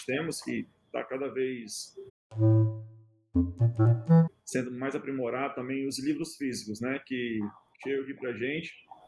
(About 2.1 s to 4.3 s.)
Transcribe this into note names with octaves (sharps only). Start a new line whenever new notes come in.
A2
F2
A#2
A2
A#2
E3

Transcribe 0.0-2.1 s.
temos, que está cada vez